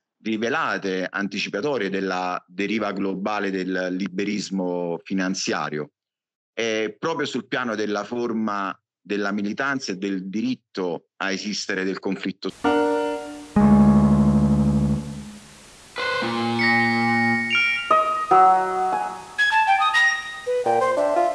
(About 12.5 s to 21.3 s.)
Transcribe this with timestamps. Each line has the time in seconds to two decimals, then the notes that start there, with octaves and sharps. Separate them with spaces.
12.64 D4 A#4 F#5
13.56 D2 G#3
15.98 B4 C5
16.22 A#3 F4
16.59 A#6 B6 C#7
17.51 F6 D7 F7
17.91 D#5
18.31 F#3
18.93 G#5
19.38 G#6
19.51 A5
19.67 G5
19.79 D#6
19.94 A#6
20.47 B4
20.65 A#2 G5
20.81 C5 C6
20.97 D4 E5
21.16 F4